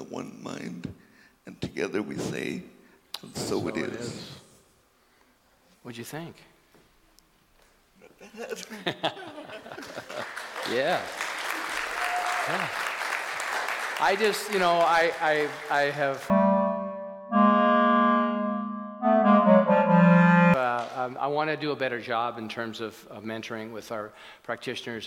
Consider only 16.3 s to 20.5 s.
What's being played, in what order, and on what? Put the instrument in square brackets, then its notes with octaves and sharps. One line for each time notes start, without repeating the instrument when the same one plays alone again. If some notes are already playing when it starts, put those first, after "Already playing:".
Already playing: [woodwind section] G3 A3
G#3 A#3
A3 B3
G#3 A#3
F#3 G#3
F3 G3
F3 G3